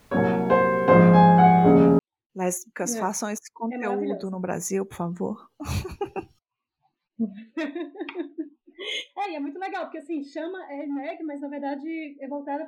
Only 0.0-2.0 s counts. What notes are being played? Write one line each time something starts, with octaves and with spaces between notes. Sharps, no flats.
C2 C3 F#3 A#3 C#5
C5
A#1 G#2 F3 C4 C5
G#5
F#5
F1 D#2 C#3 G#3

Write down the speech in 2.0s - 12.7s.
Lésbicas, é. façam esse é conteúdo é no Brasil, por favor. É, e é muito legal, porque assim, chama é Meg, mas na verdade é voltada